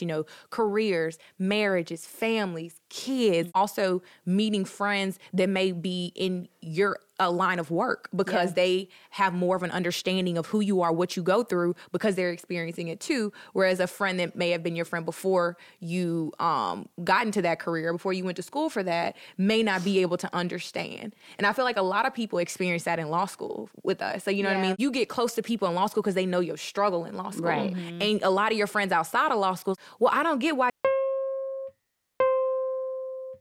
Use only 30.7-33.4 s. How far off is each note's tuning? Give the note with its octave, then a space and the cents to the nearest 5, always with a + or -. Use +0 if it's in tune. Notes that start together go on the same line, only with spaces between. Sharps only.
C5 +40
C5 -5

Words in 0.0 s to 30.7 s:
You know, careers, marriages, families, kids, also meeting friends that may be in your a line of work because Yeah. they have more of an understanding of who you are, what you go through because they're experiencing it too. Whereas a friend that may have been your friend before you um, got into that career, before you went to school for that, may not be able to understand. And I feel like a lot of people experience that in law school with us. So you know what I mean? You get close to people in law school because they know your struggle in law school. Right. And a lot of your friends outside of law school, well, I don't get why